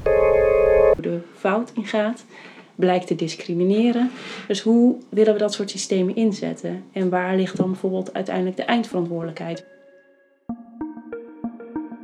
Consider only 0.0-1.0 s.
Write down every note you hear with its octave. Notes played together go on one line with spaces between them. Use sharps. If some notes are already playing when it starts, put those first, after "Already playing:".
G#4 A4 C5 C#5 D#5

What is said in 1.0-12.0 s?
de fout ingaat. Blijkt te discrimineren. Dus hoe willen we dat soort systemen inzetten? En waar ligt dan bijvoorbeeld uiteindelijk de eindverantwoordelijkheid?